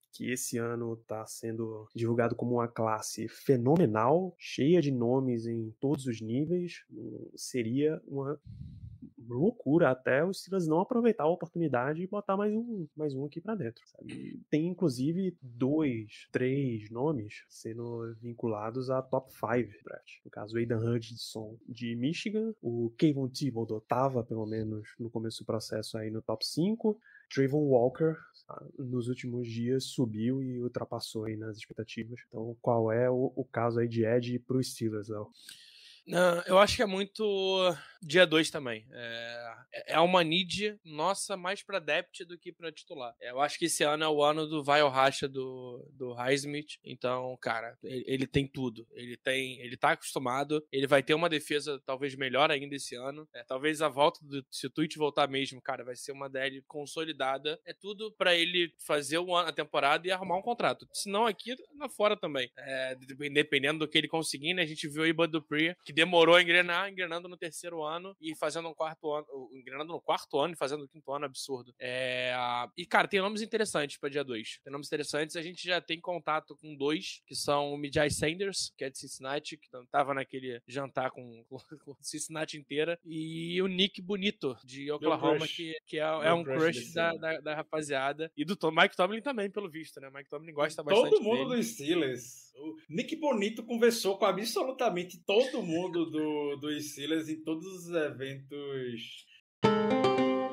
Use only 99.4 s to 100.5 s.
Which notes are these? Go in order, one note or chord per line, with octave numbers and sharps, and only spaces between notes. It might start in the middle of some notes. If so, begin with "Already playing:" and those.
G#3 A4
C4
G4
C4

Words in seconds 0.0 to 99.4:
que esse ano está sendo divulgado como uma classe fenomenal, cheia de nomes em todos os níveis. Hum, Seria uma loucura até os Steelers não aproveitar a oportunidade e botar mais um, mais um aqui pra dentro, sabe? Tem inclusive dois, três nomes sendo vinculados a top 5 draft. No caso, Aidan Hutchinson de Michigan, o Kayvon Thibodeau tava pelo menos no começo do processo aí no top 5. Trayvon Walker, ah, nos últimos dias, subiu e ultrapassou nas expectativas. Então, qual é o, o caso aí de Ed pro Steelers, Léo? Não, eu acho que é muito dia 2 também. É, é uma need nossa mais pra depth do que pra titular. Eu acho que esse ano é o ano do vai ou racha do, do Highsmith. Então, cara, ele, ele tem tudo. Ele tem. Ele tá acostumado. Ele vai ter uma defesa talvez melhor ainda esse ano. É, talvez a volta do. Se o Twitch voltar mesmo, cara, vai ser uma DL consolidada. É tudo pra ele fazer o ano, a temporada e arrumar um contrato. Se não aqui, lá fora também. É, dependendo do que ele conseguir, né? A gente viu aí Bud Dupree, que demorou a engrenar, engrenando no terceiro ano e fazendo um quarto ano. Engrenando no quarto ano e fazendo no quinto ano, absurdo. É, e, cara, tem nomes interessantes pra dia 2. Tem nomes interessantes. A gente já tem contato com dois, que são o Mijai Sanders, que é de Cincinnati, que tava naquele jantar com, com Cincinnati inteira, e o Nick Bonito, de Oklahoma, que, que é, é um crush, crush da, da, da, rapaziada. E do Tom, Mike Tomlin também, pelo visto, né? Mike Tomlin gosta bastante Todo mundo dele. dos Steelers. O Nick Bonito conversou com absolutamente todo mundo do, do Steelers em todos os eventos